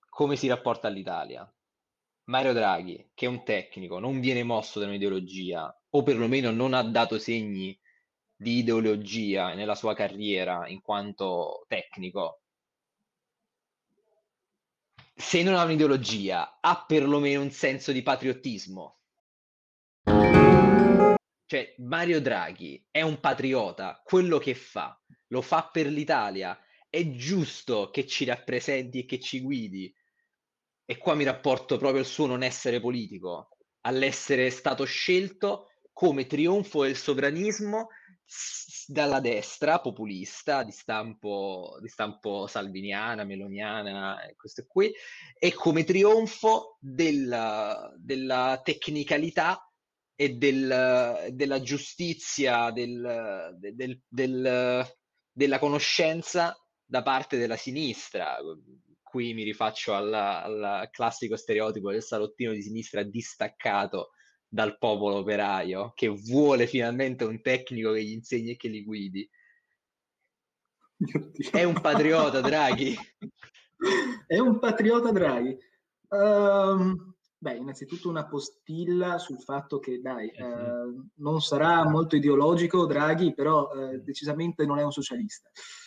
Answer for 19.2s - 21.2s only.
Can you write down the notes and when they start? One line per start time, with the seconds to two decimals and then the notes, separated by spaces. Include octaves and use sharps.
20.07 A1 E2 G#2
20.20 F#2 A#3 D#4 F4
20.34 F#1 D#2 A#2 F#3 G#4
20.52 C3 G3 G#3 A#3 G#5
20.79 A#3 D5
21.00 G#4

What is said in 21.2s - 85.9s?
Cioè, Mario Draghi è un patriota, quello che fa, lo fa per l'Italia, è giusto che ci rappresenti e che ci guidi. E qua mi rapporto proprio al suo non essere politico all'essere stato scelto come trionfo del sovranismo dalla destra populista di stampo, di stampo salviniana, meloniana, questo qui, e come trionfo della, della tecnicalità e del, della giustizia, del, del, del, della conoscenza da parte della sinistra qui mi rifaccio al classico stereotipo del salottino di sinistra distaccato dal popolo operaio, che vuole finalmente un tecnico che gli insegni e che li guidi. È un patriota, Draghi. È un patriota, Draghi. Um, beh, innanzitutto una postilla sul fatto che, dai, uh, non sarà molto ideologico Draghi, però uh, decisamente non è un socialista.